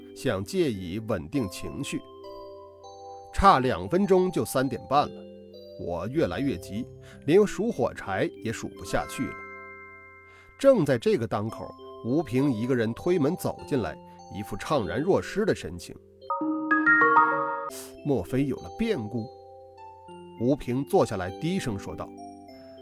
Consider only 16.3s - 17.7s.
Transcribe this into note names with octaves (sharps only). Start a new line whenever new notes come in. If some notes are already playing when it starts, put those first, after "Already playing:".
Already playing: C#5 A#5 D#6
D#4
D#4 D#6 G#6
F6 A#6
A#4 C#6 F6
A#5 D#6
C#5